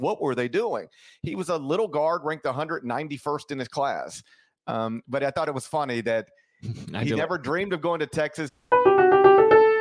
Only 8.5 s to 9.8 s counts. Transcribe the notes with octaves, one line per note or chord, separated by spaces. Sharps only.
B4
G4
F#4
G4
G4
A4
A4